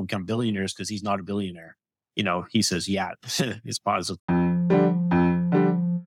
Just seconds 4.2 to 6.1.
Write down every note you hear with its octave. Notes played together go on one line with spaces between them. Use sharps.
F2 F3
D3 G3
F2
D3 G3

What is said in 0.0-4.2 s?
become billionaires because he's not a billionaire. You know, he says, yeah, he's a positive